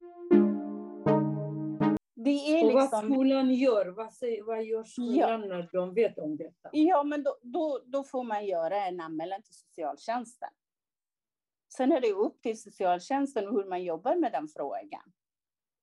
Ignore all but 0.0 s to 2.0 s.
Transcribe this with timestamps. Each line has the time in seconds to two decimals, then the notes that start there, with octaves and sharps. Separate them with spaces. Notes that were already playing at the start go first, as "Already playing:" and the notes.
Already playing: F4
0.31 G#3 D4 F4
1.06 D3 G#3 D#4
1.80 D3 G#3 D#4